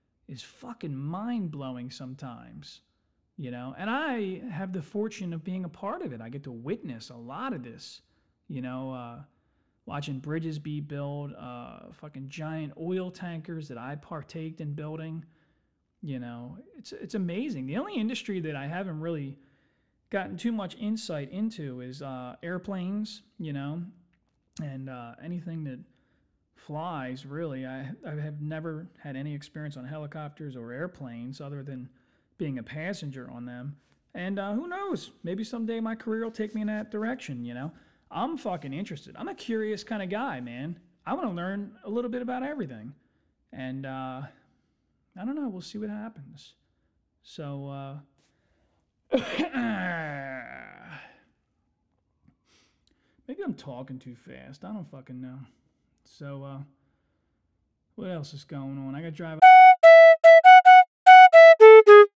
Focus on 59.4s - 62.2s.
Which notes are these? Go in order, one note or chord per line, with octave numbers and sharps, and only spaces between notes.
F#5
E5
E5
F#5
F#5
F#5
E5
A4
G#4